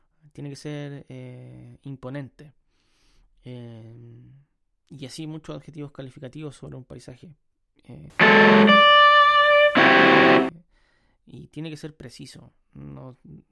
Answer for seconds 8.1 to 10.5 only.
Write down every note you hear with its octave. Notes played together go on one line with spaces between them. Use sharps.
F#3 G#3 A4
D5
C4 E4 F#4 G4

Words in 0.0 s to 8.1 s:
tiene que ser eh, imponente. y así muchos adjetivos calificativos sobre un paisaje.